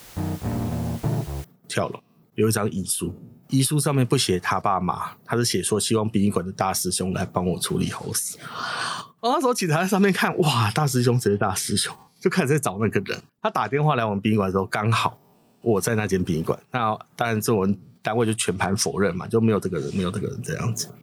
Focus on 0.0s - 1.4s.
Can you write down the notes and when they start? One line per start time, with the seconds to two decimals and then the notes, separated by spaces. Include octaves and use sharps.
0.17 F#2 D#3
0.42 E1 A1 G2 A#2
0.68 E2 A#2
1.03 G2 A#2 D3 E3
1.27 C#2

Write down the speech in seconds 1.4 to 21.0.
跳楼，有一张遗书，遗书上面不写他爸妈，他是写说希望殡仪馆的大师兄来帮我处理后事。我那时候警察在上面看，哇，大师兄，这是大师兄，就开始在找那个人。他打电话来我们殡仪馆的时候，刚好我在那间殡仪馆。那当然，这我们单位就全盘否认嘛，就没有这个人，没有这个人这样子。